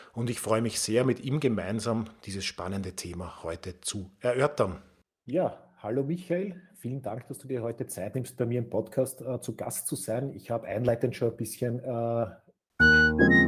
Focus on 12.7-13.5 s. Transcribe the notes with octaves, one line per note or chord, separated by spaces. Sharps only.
D#2 F#6
C#3 F3 G#3 C4 G#6
A#6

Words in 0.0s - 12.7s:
Und ich freue mich sehr, mit ihm gemeinsam dieses spannende Thema heute zu erörtern. Ja, Hallo Michael, vielen Dank, dass du dir heute Zeit nimmst, bei mir im Podcast äh, zu Gast zu sein. Ich habe einleitend schon ein bisschen äh,